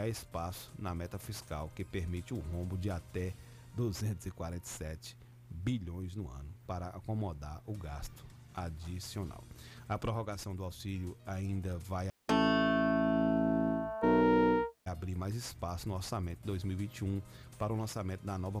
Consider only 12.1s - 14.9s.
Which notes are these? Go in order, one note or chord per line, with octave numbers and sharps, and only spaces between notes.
A1 A3
B1 A#4